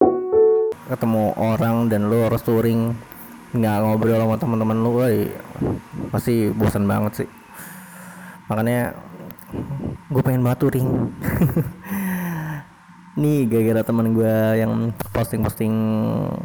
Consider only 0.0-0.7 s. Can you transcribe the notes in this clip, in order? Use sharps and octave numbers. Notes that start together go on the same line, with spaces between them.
F#4
A4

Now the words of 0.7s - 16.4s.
ketemu orang dan lo harus touring nggak ngobrol sama teman-teman lo pasti bosan banget sih. Makanya gue pengen banget touring. Nih gara-gara teman gue yang posting-posting